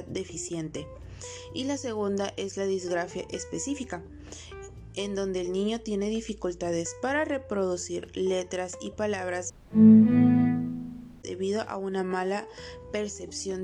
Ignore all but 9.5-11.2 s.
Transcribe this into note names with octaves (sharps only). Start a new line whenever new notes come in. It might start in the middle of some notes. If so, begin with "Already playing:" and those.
A2 E3 A3
A2 E3 B3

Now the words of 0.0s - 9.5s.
deficiente. Y la segunda es la disgrafia específica, en donde el niño tiene dificultades para reproducir letras y palabras